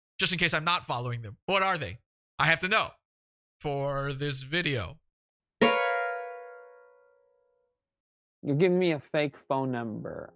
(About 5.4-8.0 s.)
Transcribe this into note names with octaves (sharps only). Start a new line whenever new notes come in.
A#4 B4 C#5 F5